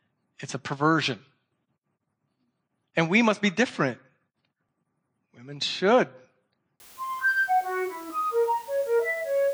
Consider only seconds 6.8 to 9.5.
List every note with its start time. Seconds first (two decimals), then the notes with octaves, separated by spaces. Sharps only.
6.98 C6
7.22 G6
7.48 F#5
7.62 F#4
7.88 E4
8.11 D#6
8.32 A#4
8.46 A#5
8.66 C#5
8.86 A#4
9.01 E5
9.25 C#5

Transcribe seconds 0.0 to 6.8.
It's a perversion. And we must be different. Women should